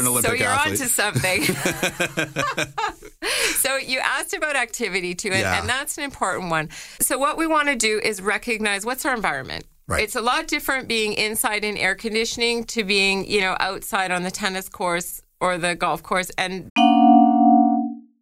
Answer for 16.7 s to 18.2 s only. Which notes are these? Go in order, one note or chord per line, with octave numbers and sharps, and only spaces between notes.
A#3 C#4 D4 F5 F#5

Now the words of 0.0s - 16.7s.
an Olympic so you're athlete. onto something. so you asked about activity too, and, Yeah. and that's an important one. So what we want to do is recognize what's our environment. Right. It's a lot different being inside in air conditioning to being, you know, outside on the tennis course or the golf course, and